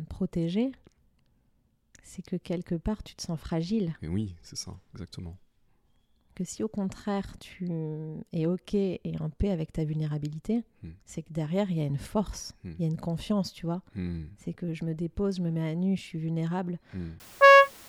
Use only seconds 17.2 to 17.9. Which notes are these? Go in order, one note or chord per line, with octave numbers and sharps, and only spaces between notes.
C#5